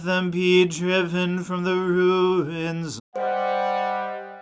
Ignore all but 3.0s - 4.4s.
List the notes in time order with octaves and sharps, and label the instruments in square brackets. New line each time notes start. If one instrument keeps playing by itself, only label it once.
[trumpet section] G3 [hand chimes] C5 [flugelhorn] D#5 [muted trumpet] F#5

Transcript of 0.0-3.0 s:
them be driven from the ruins